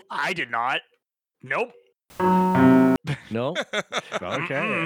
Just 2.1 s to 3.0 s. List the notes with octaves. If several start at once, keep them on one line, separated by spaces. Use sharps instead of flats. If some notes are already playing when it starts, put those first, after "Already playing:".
F#3
C3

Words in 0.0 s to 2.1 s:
I did not. Nope.